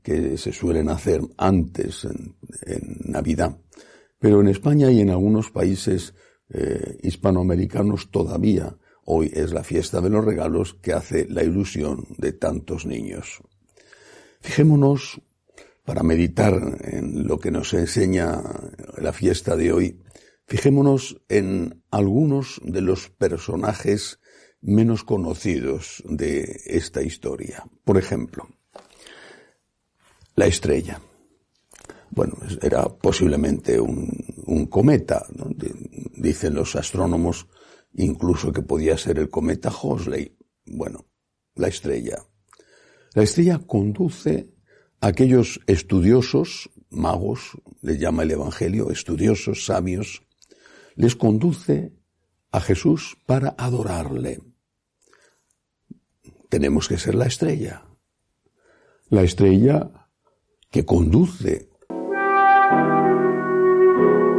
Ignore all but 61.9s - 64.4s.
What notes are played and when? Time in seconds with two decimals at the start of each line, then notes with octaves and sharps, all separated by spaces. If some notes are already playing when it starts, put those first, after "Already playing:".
Already playing: F#3 A3 C4 E4
62.08 G4
62.70 D#3 G3 B3 E4 G4
62.86 G4
63.02 F#4
63.17 F#4
63.96 C#3 F3 G#3 B3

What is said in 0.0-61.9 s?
que se suelen hacer antes en, Navidad. Pero en España y en algunos países eh, hispanoamericanos todavía hoy es la fiesta de los regalos que hace la ilusión de tantos niños. Fijémonos para meditar en lo que nos enseña la fiesta de hoy, fijémonos en algunos de los personajes menos conocidos de esta historia. Por ejemplo, la estrella. Bueno, era posiblemente un, cometa, dicen los astrónomos incluso que podía ser el cometa Hosley. Bueno, la estrella. La estrella conduce aquellos estudiosos, magos, les llama el Evangelio, estudiosos, sabios, les conduce a Jesús para adorarle. Tenemos que ser la estrella. La estrella que conduce